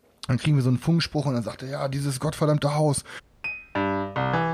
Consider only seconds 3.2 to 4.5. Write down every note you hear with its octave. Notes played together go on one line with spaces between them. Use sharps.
D#7
G2
C2
E3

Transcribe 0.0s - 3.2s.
Dann kriegen wir so einen Funkspruch und dann sagt er, ja, dieses gottverdammte Haus,